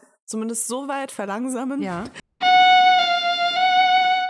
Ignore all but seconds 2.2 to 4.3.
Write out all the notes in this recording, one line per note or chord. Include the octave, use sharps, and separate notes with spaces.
F#5
F5
F#5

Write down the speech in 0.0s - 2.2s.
zumindest so weit verlangsamen, Ja.